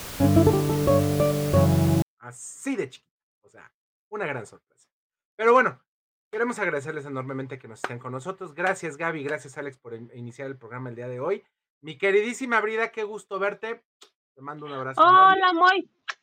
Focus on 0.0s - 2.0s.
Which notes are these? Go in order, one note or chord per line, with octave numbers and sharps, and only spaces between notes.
G2 D3 C#4
E4
A4
G4
A4
G2 D3 C#5
D5
F#2 C#3 E3 C#5